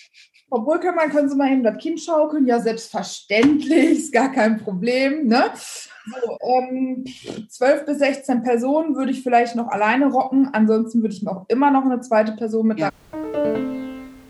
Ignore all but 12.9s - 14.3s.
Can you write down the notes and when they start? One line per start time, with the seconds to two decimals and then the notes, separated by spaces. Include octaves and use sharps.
13.13 D#4
13.23 A4
13.34 D4
13.44 A3
13.55 C4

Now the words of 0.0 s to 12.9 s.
Frau Brückemann, können Sie mal eben das Kind schaukeln? Ja, selbstverständlich, ist gar kein Problem. Ne? So, ähm, 12 bis 16 Personen würde ich vielleicht noch alleine rocken. Ansonsten würde ich mir auch immer noch eine zweite Person mit ja.